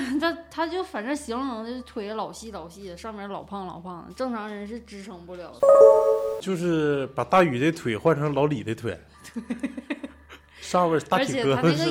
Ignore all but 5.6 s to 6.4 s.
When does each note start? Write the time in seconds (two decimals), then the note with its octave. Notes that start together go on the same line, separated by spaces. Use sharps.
5.63 C#5
5.69 D#5
5.75 C#5
5.81 A4